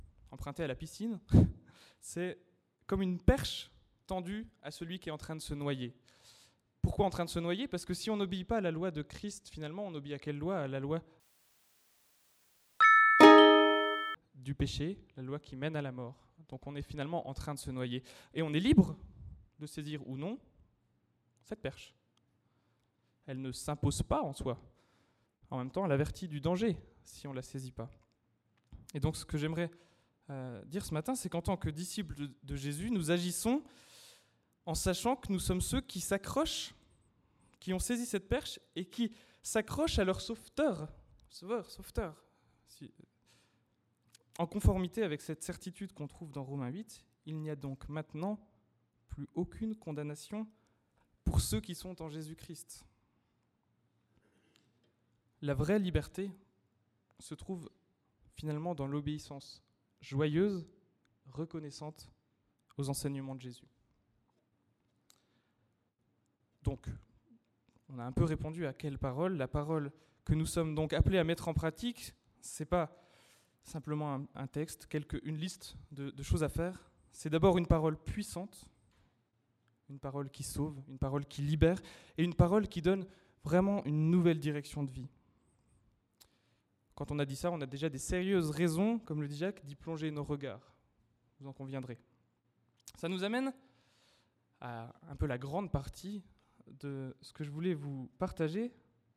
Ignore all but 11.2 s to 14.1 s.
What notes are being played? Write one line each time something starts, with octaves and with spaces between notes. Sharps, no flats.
E6 A6 C#7
D#4 G#4
G7